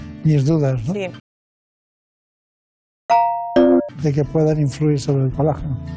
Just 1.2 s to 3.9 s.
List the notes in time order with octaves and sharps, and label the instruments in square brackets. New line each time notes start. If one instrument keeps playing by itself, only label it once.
[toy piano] F5 A#5
[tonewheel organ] C4 F4 [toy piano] D5